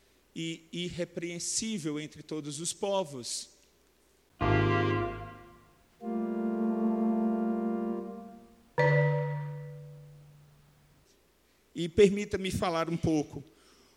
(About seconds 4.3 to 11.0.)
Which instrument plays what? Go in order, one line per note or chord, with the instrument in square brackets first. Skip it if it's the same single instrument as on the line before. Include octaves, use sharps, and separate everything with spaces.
[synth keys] G#1 [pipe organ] A#3 G4 [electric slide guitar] F4
[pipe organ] G3 A#3 F4 [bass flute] A3
[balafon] D3 D5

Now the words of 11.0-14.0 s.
E permita-me falar um pouco